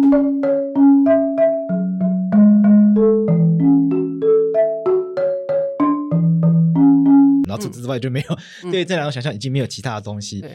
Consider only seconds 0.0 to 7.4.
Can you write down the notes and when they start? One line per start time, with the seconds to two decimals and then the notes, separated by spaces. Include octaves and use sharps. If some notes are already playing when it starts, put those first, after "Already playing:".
Already playing: C#4
0.12 D5
0.43 C#5
0.76 C#4
1.06 E5
1.38 E5
1.69 F#3
2.01 F#3
2.32 G#3
2.64 G#3
2.96 A4
3.28 E3
3.60 C#4
3.91 F#4
4.22 A4
4.54 E5
4.86 F#4
5.17 C#5
5.49 C#5
5.80 D4
6.12 E3
6.43 E3
6.76 C#4
7.06 C#4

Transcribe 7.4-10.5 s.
然后除此之外就没有、嗯、对郑南荣想象已经没有其他的东西。